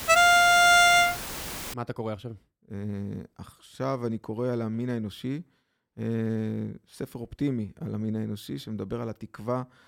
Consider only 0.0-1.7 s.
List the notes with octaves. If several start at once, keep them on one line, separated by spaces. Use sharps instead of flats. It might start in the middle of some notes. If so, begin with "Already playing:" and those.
E5
F5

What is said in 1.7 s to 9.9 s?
מה אתה קורא עכשיו? אה, עכשיו אני קורא על המין האנושי, אה, ספר אופטימי על המין האנושי, שמדבר על התקווה